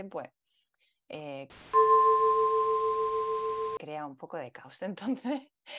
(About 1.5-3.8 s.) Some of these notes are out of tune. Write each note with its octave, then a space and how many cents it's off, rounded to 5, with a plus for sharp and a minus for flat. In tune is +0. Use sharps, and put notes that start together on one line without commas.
A4 +0 C6 +0